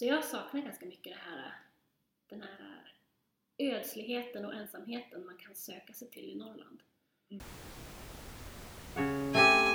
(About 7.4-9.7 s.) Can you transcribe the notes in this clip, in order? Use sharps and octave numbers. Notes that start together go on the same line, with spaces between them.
C#3 C#5 F#5
A3 C4 G4 G#5